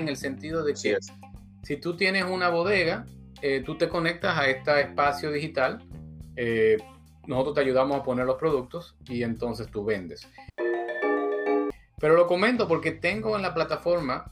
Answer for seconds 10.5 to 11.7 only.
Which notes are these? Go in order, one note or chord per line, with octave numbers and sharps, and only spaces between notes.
F4 A#4 D#5
F5
D#5
D4 G#4 B4 D#5
F5
D#5
D4 G#4 B4 F5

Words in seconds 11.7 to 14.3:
Pero lo comento porque tengo en la plataforma